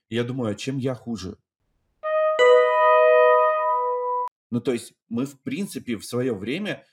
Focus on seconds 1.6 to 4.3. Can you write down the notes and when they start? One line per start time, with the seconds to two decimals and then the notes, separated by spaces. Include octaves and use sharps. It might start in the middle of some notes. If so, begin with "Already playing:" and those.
2.04 D#5
2.39 B4 D#5 B5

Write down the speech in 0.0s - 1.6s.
И я думаю, а чем я хуже?